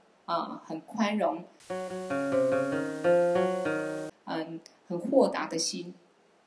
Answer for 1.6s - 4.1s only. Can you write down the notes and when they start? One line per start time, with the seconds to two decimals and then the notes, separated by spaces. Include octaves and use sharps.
1.70 F#3
1.90 F#3
2.10 C#3
2.32 C3
2.52 C#3
2.72 D#3
3.04 F3
3.35 F#3
3.65 D#3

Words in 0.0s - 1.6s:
啊，很宽容，